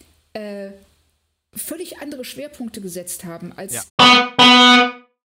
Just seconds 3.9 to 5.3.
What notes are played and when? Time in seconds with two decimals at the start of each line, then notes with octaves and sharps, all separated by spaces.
4.00 B3
4.39 B3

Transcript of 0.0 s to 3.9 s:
äh, völlig andere Schwerpunkte gesetzt haben als Ja.